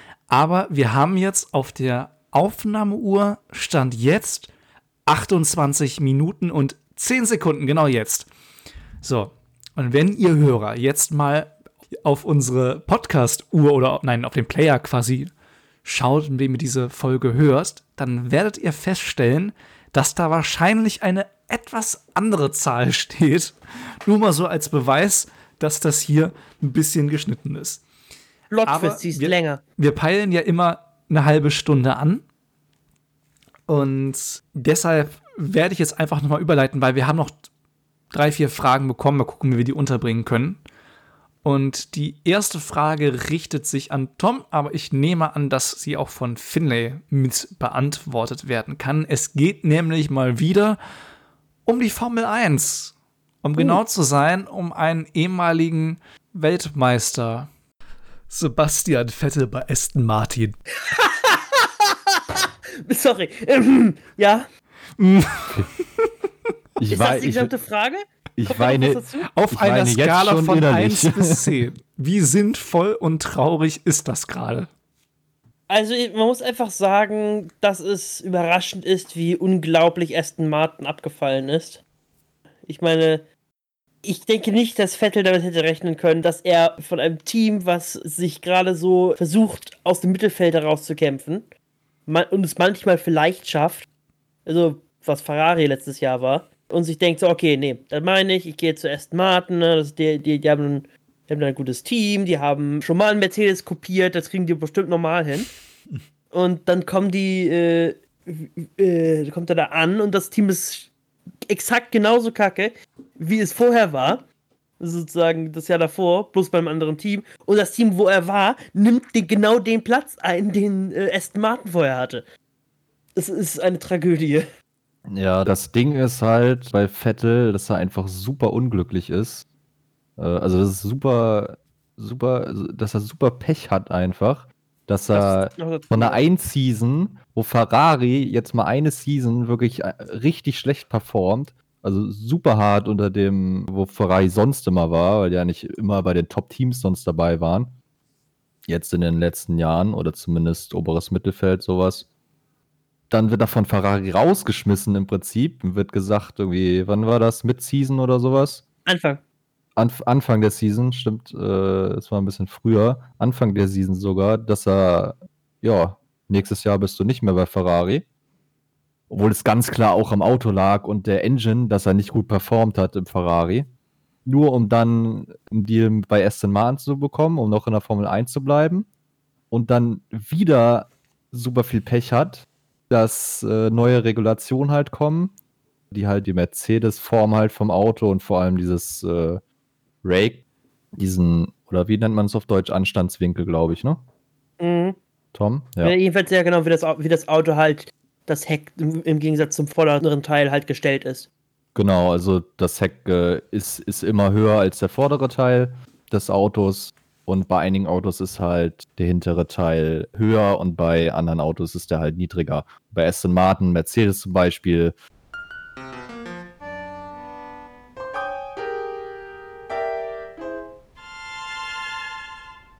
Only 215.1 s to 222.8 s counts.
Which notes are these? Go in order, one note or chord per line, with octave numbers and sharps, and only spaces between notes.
F6
F#6
C3
B2
A#3
F3
F#2 D4 D5
B3
C5 C6
C#5 G5 G#5 D#6 G6
G4 G#4 A#4
G4 A#4 D5 E5 G5
E4 G#4 C5
A5 C6 F6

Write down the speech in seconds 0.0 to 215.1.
Aber wir haben jetzt auf der Aufnahmeuhr Stand jetzt 28 Minuten und 10 Sekunden, genau jetzt. So, und wenn ihr Hörer jetzt mal auf unsere Podcast-Uhr oder nein, auf den Player quasi schaut, indem ihr diese Folge hörst, dann werdet ihr feststellen, dass da wahrscheinlich eine etwas andere Zahl steht. Nur mal so als Beweis, dass das hier ein bisschen geschnitten ist. Plotfest ist länger. Wir peilen ja immer eine halbe Stunde an. Und deshalb werde ich jetzt einfach nochmal überleiten, weil wir haben noch drei, vier Fragen bekommen. Mal gucken, wie wir die unterbringen können. Und die erste Frage richtet sich an Tom, aber ich nehme an, dass sie auch von Finlay mit beantwortet werden kann. Es geht nämlich mal wieder um die Formel 1. Um uh. genau zu sein, um einen ehemaligen Weltmeister. Sebastian Vettel bei Aston Martin. Sorry. Ähm, ja. ich Ist das die gesamte Frage? Ich weine. Auf ich einer weine Skala von innerlich. 1 bis 10. Wie sinnvoll und traurig ist das gerade? Also, man muss einfach sagen, dass es überraschend ist, wie unglaublich Aston Martin abgefallen ist. Ich meine, ich denke nicht, dass Vettel damit hätte rechnen können, dass er von einem Team, was sich gerade so versucht, aus dem Mittelfeld herauszukämpfen und es manchmal vielleicht schafft, also was Ferrari letztes Jahr war, und sich denkt so, okay, nee, dann meine ich, ich gehe zu Aston Martin, ne, das, die, die, die, haben, die haben ein gutes Team, die haben schon mal einen Mercedes kopiert, das kriegen die bestimmt normal hin. Und dann kommen die, äh, äh, kommt er da an und das Team ist exakt genauso kacke, wie es vorher war. Sozusagen das Jahr davor, bloß beim anderen Team. Und das Team, wo er war, nimmt den, genau den Platz ein, den äh, Aston Martin vorher hatte. Es ist eine Tragödie. Ja, das Ding ist halt bei Vettel, dass er einfach super unglücklich ist. Äh, also das ist super, super, dass er super Pech hat einfach. Dass er Das- von der einen Season, wo Ferrari jetzt mal eine Season wirklich äh, richtig schlecht performt Also super hart unter dem, wo Ferrari sonst immer war, weil die ja nicht immer bei den Top-Teams sonst dabei waren. Jetzt in den letzten Jahren oder zumindest oberes Mittelfeld, sowas. Dann wird er von Ferrari rausgeschmissen im Prinzip. Wird gesagt, irgendwie, wann war das? Mid-Season oder sowas? Anfang. Anf Anfang der Season, stimmt, äh, es war ein bisschen früher, Anfang der Season sogar, dass er, ja, nächstes Jahr bist du nicht mehr bei Ferrari. Obwohl es ganz klar auch am Auto lag und der Engine, dass er nicht gut performt hat im Ferrari. Nur um dann einen Deal bei Aston Martin zu bekommen, um noch in der Formel 1 zu bleiben. Und dann wieder super viel Pech hat, dass äh, neue Regulationen halt kommen, die halt die Mercedes-Form halt vom Auto und vor allem dieses äh, Rake, diesen, oder wie nennt man es auf Deutsch, Anstandswinkel, glaube ich, ne? Mhm. Tom? Ja. jedenfalls sehr genau, wie das, wie das Auto halt das Heck im, im Gegensatz zum vorderen Teil halt gestellt ist. Genau, also das Heck äh, ist, ist immer höher als der vordere Teil des Autos und bei einigen Autos ist halt der hintere Teil höher und bei anderen Autos ist der halt niedriger. Bei Aston Martin, Mercedes zum Beispiel,